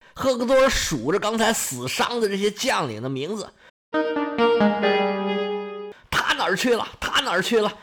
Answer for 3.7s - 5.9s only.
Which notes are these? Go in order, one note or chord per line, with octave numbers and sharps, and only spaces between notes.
D#4 A#4
D4
A#3 A#4
G#3
G3 G#4
G#4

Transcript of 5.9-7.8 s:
他哪儿去了？他哪儿去了？